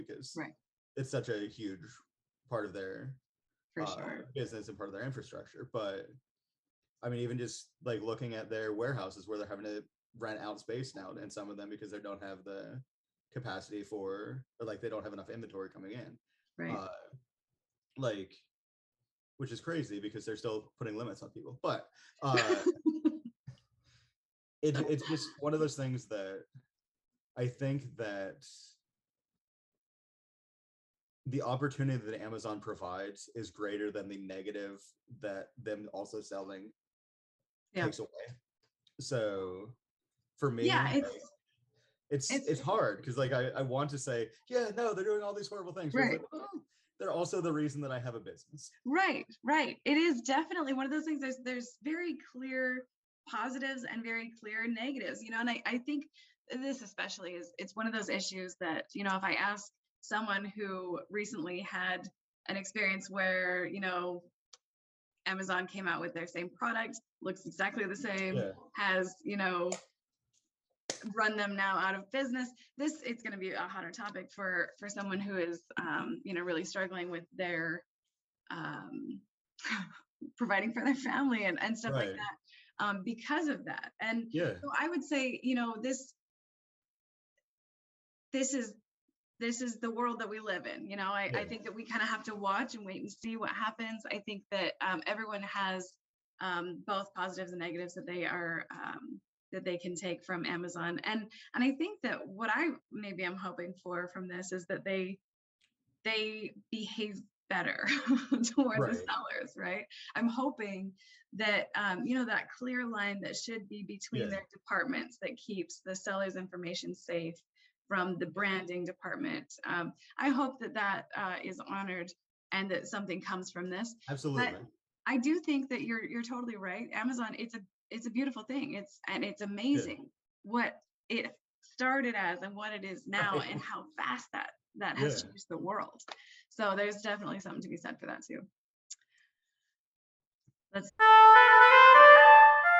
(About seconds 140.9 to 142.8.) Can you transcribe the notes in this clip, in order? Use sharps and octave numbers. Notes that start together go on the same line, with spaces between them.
A4
B4
A4
B4
C5
D5
A5
F5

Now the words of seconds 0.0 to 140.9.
because Right. it's such a huge part of their for uh, sure. business and part of their infrastructure. But I mean, even just like looking at their warehouses where they're having to rent out space now and some of them because they don't have the capacity for or like they don't have enough inventory coming in. Right. Uh, like which is crazy because they're still putting limits on people. But uh it, it's just one of those things that I think that the opportunity that Amazon provides is greater than the negative that them also selling Yeah. takes away. So for me, Yeah, like, it's- it's it's- it's hard because like I, I want to say, yeah, no, they're doing all these horrible things. Right. like, well, they're also the reason that I have a business. Right, right. It is definitely one of those things. There's there's very clear positives and very clear negatives, you know, and I, I think this especially is it's one of those issues that, you know, if I ask someone who recently had an experience where, you know, Amazon came out with their same product, looks exactly the same, Yeah. has, you know, run them now out of business. This it's going to be a hotter topic for for someone who is um, you know, really struggling with their um providing for their family and, and stuff like that um because of that. And Yeah. so I would say, you know, this this is this is the world that we live in. You know, I, I think that we kind of have to watch and wait and see what happens. I think that um, everyone has um, both positives and negatives that they are um, that they can take from Amazon. And and I think that what I maybe I'm hoping for from this is that they they behave better towards Right. the sellers, right? I'm hoping that um, you know that clear line that should be between Yeah. their departments that keeps the seller's information safe from the branding department. Um, I hope that that uh, is honored and that something comes from this. Absolutely. I do think that you're you're totally right. Amazon, it's a it's a beautiful thing. It's and it's amazing what it started as and what it is now Right. and how fast that that has Yeah. changed the world. So there's definitely something to be said for that too. Let's